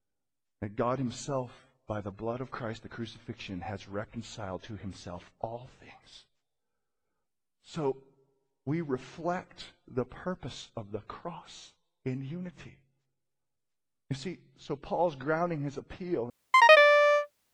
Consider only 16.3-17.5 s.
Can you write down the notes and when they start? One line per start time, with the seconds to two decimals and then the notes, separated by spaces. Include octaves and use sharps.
16.54 C6
16.61 A#5
16.69 D#5
16.76 D5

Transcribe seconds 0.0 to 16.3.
That God Himself, by the blood of Christ, the crucifixion, has reconciled to Himself all things. So we reflect the purpose of the cross in unity. You see, so Paul's grounding his appeal